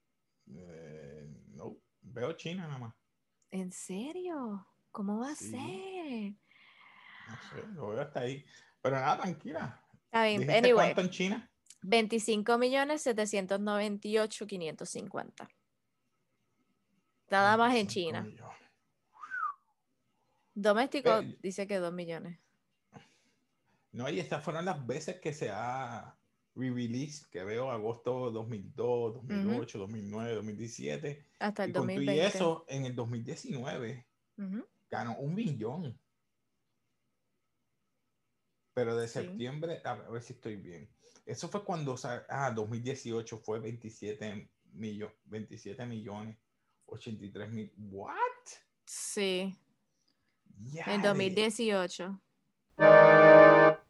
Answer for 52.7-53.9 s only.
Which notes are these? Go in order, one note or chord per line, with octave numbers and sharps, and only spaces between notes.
D#3 E3 G#3 D#4 D5